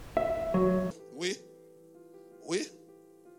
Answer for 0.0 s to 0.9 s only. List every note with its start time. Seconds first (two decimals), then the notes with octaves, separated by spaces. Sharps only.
0.17 E5
0.54 F#3